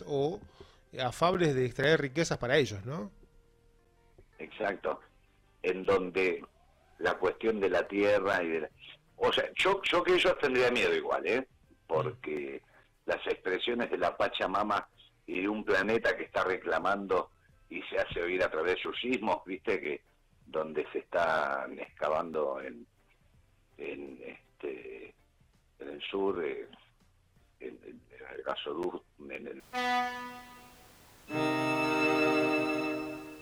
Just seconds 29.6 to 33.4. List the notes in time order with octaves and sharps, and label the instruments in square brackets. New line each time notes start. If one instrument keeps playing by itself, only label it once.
[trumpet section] B3
[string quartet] C3 D#3 E6